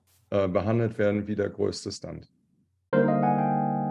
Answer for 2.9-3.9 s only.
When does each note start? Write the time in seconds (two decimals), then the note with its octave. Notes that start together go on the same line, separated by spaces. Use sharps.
2.93 D3 G3 A#3 D#4 A#4 C5
3.08 D#5 F5
3.23 F#5 G#5
3.38 F5 G5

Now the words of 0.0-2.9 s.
äh, behandelt werden wie der größte Stunt.